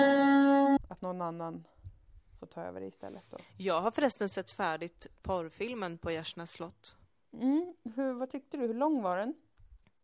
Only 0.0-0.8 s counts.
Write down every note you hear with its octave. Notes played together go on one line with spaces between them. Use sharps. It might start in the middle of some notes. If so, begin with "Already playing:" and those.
Already playing: C#4